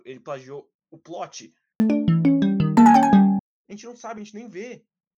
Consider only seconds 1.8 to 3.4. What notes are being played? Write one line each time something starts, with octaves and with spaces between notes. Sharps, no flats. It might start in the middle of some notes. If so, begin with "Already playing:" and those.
Already playing: A3
D4
E3
C#4
G3
D#3
A#3 A5
G#5
C#4 G5
G#5
G3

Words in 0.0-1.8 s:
Ele plagiou o plot?